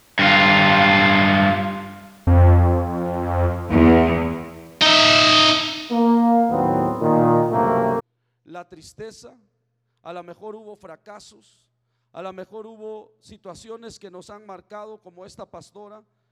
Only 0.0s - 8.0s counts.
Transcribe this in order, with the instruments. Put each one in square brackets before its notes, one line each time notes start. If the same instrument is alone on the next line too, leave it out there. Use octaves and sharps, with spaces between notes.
[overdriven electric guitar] G2 F4
[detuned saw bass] F2
[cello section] E2
[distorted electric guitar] D#4 E5
[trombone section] A#3
D#2 A2 D#3 F#3 B3 C4
A#2 D#3
C#2 G2 C3 F#3 A3 A#3